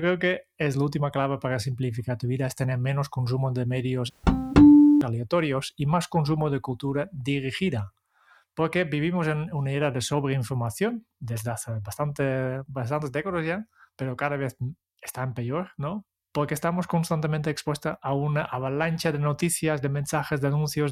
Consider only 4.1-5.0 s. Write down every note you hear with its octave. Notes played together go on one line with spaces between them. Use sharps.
C4
D4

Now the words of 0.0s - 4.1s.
creo que es la última clave para simplificar tu vida, es tener menos consumo de medios